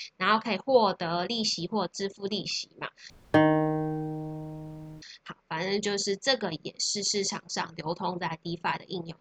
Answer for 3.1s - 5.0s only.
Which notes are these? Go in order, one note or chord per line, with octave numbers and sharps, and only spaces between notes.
D#3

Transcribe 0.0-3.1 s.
然后可以获得利息或支付利息嘛。